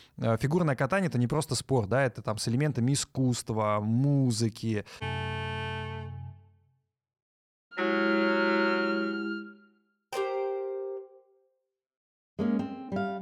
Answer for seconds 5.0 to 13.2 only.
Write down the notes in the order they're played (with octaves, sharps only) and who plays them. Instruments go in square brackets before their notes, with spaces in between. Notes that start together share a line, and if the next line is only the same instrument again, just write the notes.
[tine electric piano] F#2 C3 G#5 [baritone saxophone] A3
[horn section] F#3 [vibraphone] G#3 E4 G4 [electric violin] F6
[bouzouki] G4 A#4 C5 G5
[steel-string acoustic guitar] G#3 A#3 C#4
C4
G3 F5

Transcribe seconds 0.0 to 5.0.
Э, фигурное катание это не просто спорт, да, это там с элементами искусства, музыки.